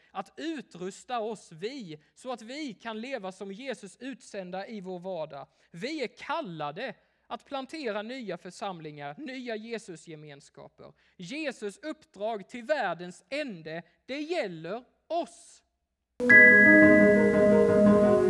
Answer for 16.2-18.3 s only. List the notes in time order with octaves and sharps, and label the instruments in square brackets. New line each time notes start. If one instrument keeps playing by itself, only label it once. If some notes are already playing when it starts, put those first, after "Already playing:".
Already playing: [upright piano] B3
[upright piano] G#3 [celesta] G#6 B6
[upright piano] G#3
D#4
G#3
G#3
A#4
G#3
A#4
G#3
G#3
F#4